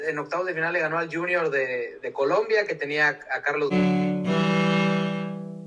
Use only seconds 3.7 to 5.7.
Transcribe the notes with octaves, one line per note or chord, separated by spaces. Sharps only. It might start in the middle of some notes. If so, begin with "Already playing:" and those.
Already playing: D3 F#3
E3 G3